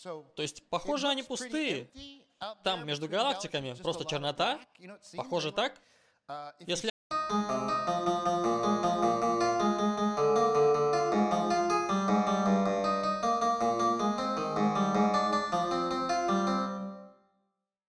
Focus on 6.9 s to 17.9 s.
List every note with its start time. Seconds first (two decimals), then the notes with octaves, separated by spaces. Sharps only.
7.11 D#4
7.30 G#3
7.49 C3
7.68 D#4
7.87 F3
8.06 F3
8.26 F3
8.44 A#2
8.63 G#3
8.83 F3
9.03 A#2
9.22 A#2
9.41 F4
9.60 G#3
9.79 G#3
9.98 G#3
10.17 D3
10.36 A#3
10.55 D3
10.75 D3
10.93 F4
11.12 G#2
11.31 F3
11.51 F4
11.70 G#4
11.89 G3
12.08 G#2
12.27 G3
12.46 G2
12.66 G2
12.84 D#4
13.04 D#4
13.23 A#3
13.42 A#3
13.61 A#2
13.80 A#3
14.00 G#3
14.18 C4
14.37 D#3
14.56 G#2
14.76 G3
14.95 G#2
15.14 D4
15.33 D4
15.52 F3
15.71 C4
15.91 C4
16.09 F4
16.28 G3
16.47 C4